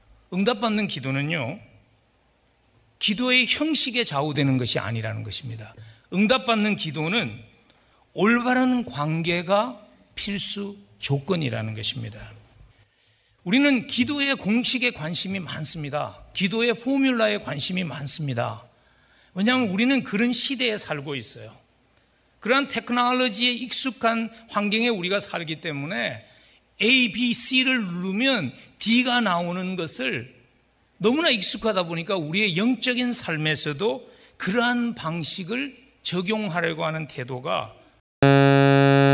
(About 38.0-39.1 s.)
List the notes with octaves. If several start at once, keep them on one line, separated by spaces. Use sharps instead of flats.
C#3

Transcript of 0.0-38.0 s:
응답받는 기도는요, 기도의 형식에 좌우되는 것이 아니라는 것입니다. 응답받는 기도는 올바른 관계가 필수 조건이라는 것입니다. 우리는 기도의 공식에 관심이 많습니다. 기도의 포뮬라에 관심이 많습니다. 왜냐하면 우리는 그런 시대에 살고 있어요. 그러한 테크놀로지에 익숙한 환경에 우리가 살기 때문에 A, B, C를 누르면 D가 나오는 것을 너무나 익숙하다 보니까 우리의 영적인 삶에서도 그러한 방식을 적용하려고 하는 태도가